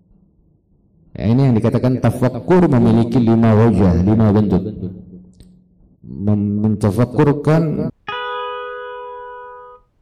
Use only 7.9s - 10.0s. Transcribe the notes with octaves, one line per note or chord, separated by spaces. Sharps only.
G#4 B4